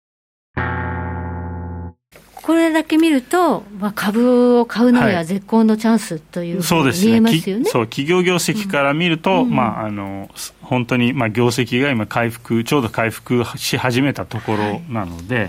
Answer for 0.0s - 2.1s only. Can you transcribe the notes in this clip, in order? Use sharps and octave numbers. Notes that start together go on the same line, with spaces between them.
F2 B2